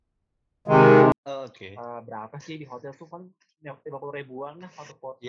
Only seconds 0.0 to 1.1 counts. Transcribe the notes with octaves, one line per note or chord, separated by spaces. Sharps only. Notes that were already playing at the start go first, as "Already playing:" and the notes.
C3 D#3 G#3